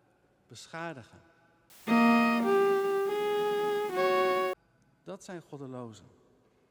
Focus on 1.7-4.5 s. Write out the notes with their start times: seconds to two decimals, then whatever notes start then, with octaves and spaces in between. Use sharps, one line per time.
1.87 A#3 D#5
2.44 G4
3.08 G#4
3.93 F#4 C#5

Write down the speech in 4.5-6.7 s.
Dat zijn goddelozen.